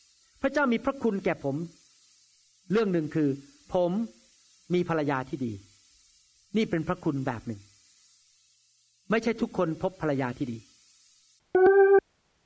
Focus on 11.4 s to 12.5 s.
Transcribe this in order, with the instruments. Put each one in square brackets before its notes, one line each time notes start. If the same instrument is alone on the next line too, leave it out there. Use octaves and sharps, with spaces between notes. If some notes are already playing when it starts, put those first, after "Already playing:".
[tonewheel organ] F#4
G4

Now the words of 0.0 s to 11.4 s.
พระเจ้ามีพระคุณแก่ผมเรื่องหนึ่งคือผมมีภรรยาที่ดีนี่เป็นพระคุณแบบหนึ่งไม่ใช่ทุกคนพบภรรยาที่ดี